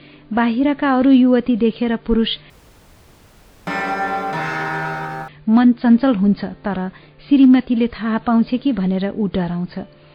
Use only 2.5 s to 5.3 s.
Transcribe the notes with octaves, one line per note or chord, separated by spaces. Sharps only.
F#2 A2 G3
D#2 C3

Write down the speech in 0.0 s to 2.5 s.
बाहिरका अरू युवती देखेर पुरूष